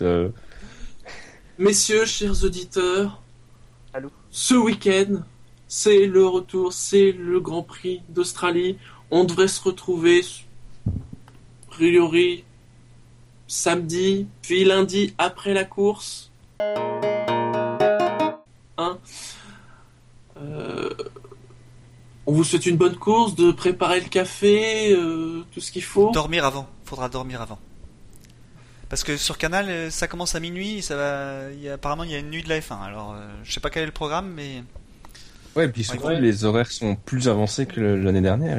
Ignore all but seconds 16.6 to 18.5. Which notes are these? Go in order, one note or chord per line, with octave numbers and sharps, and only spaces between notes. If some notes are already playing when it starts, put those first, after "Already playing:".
Already playing: G#3
A#2
G#3
A#2
G#3
G#3 F#4
F4
A#2
D#4